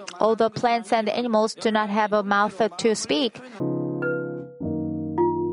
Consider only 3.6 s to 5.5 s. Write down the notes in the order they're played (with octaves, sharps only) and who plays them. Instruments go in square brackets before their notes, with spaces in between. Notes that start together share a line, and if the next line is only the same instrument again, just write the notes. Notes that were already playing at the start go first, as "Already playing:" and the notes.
Already playing: [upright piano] C#3 F3 B3 D#4
[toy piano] B4
[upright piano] F#2 D#3 A#3 D#4
[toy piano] F4